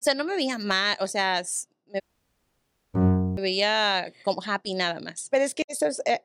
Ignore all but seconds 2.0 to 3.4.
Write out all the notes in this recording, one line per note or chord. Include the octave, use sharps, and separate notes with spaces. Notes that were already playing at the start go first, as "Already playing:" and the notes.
F#2